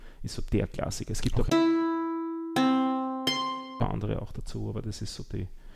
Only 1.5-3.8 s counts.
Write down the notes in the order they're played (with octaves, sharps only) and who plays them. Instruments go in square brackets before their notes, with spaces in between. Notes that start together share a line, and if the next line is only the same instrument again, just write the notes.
[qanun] E4
C4
C6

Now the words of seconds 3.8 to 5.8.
ein paar andere auch dazu, aber das ist so die,